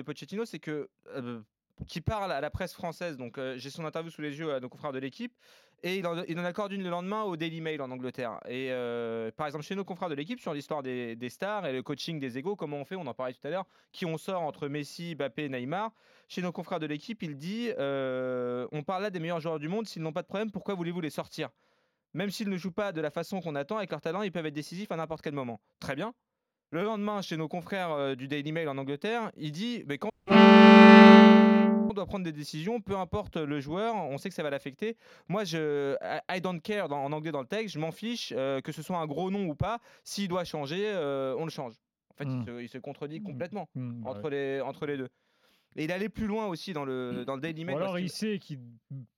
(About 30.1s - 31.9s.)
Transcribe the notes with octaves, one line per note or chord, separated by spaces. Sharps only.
G3 A3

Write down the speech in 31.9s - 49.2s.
on doit prendre des décisions, peu importe le joueur, on sait que ça va l'affecter. Moi, je I- don't care dans- en anglais dans le texte, je m'en fiche euh, que ce soit un gros nom ou pas. S'il doit changer, euh, on le change. En fait, il, se, il se contredit complètement Hmm, bah entre, ouais. les, entre les deux. Et il allait plus loin aussi dans le, dans le Daily Ou Mail. alors parce il sait qu'il